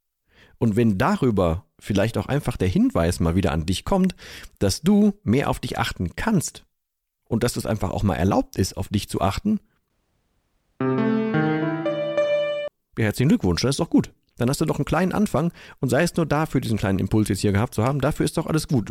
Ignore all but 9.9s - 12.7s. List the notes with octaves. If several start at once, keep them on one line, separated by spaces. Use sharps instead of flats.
C3
A3
D#3
E4
D5
D5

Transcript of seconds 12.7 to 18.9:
ja, herzlichen Glückwunsch, das ist doch gut. Dann hast du doch einen kleinen Anfang und sei es nur dafür, diesen kleinen Impuls jetzt hier gehabt zu haben, dafür ist doch alles gut.